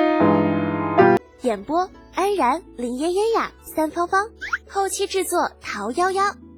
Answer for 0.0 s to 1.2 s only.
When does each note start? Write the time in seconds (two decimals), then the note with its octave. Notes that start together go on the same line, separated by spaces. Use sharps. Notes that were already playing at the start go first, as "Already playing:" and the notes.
Already playing: D#4 F4
0.20 G2 E3 G#3
0.98 B2 G3 F4 G4